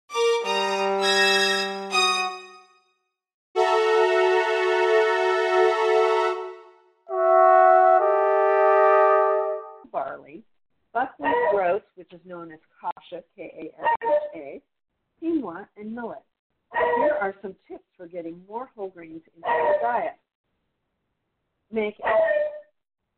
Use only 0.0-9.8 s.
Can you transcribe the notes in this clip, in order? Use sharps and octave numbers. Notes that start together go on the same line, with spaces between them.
A#4 D6
G3 A#5 D#6
E6 G#6 A#6
F#4 D#6
F#4 A4 E5 A#5
F#4 E5
G4 A4 D#5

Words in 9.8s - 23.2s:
barley, buckwheat groats, which is known as kasha, K-A-S-H-A, quinoa, and millet. Here are some tips for getting more whole grains into your diet. Make